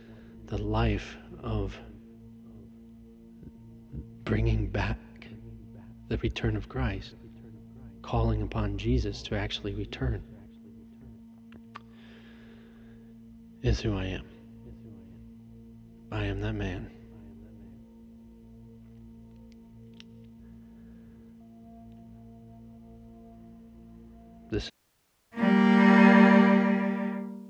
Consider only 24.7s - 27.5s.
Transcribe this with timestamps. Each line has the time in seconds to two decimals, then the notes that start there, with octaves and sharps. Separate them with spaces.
25.35 G3 A#3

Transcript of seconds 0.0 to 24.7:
the life of bringing back the return of Christ, calling upon Jesus to actually return, is who I am. I am that man. This